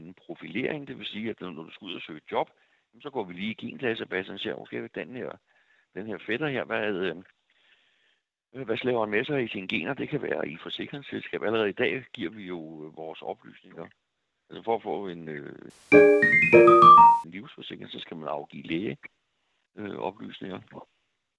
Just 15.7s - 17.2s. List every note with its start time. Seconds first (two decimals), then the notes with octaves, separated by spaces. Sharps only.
15.92 D4 G#4 D5 D7
16.22 A#6
16.32 C7
16.42 D#7
16.53 F4 A#4 D5 D7
16.67 D#6
16.82 D6
16.98 A#5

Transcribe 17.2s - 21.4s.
en livsforsikring, så skal man afgive læge øh, oplysninger.